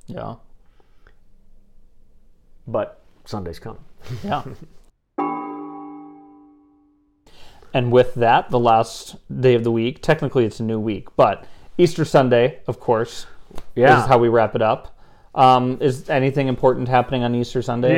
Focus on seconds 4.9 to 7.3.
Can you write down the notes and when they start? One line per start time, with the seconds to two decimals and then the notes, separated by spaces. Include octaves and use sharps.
5.18 D4 G4 A4 G5 B5